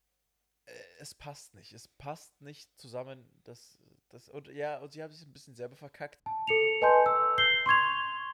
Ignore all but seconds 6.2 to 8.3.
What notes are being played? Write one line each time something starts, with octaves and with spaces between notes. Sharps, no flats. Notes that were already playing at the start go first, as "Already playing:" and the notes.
A5
A4 C#7 F7
B4 D#5 G#5 A5 C6 G6
E6
G6 C7 G7
C6 C#6 G#6 F7